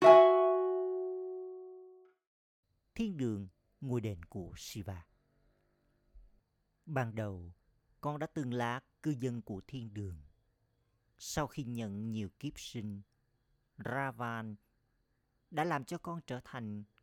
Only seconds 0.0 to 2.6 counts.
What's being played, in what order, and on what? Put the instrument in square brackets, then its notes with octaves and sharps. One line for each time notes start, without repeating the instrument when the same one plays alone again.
[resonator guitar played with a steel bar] F#4 E5 G#5